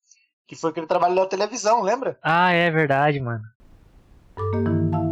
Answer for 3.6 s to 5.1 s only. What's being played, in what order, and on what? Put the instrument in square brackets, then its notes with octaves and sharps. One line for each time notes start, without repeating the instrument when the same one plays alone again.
[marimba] G2 A4 D6
A#3 G4 D#5
G2 D#3 E3 E4
E4 E5 F5 A5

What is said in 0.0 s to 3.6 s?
Que foi aquele trabalho da televisão, lembra? Ah, é verdade, mano.